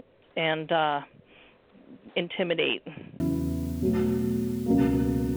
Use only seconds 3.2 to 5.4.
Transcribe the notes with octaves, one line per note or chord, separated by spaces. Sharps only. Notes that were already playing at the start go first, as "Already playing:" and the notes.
Already playing: E2 C#3 F#3 B3 E4
B2 F#3 A3
C#2 B2 F#3 A#3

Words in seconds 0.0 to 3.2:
and uh, intimidate